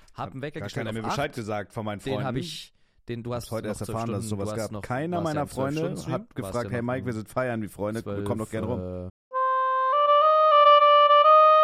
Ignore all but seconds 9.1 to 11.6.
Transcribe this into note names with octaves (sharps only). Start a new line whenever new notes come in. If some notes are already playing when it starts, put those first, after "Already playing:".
C5
D5
D5
D#5
D5
D5
D5
D5
D#5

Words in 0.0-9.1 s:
Hab einen Wecker gestellt keiner mir Bescheid 8. gesagt von meinen Freunden. Den habe ich, den du hast heute erst 12 erfahren, dass es sowas gab. noch- Keiner meiner Freunde 12-Stunden-Stream, hat gefragt, ja hey Mike, wir sind feiern wie Freunde, wir kommen doch gerne rum.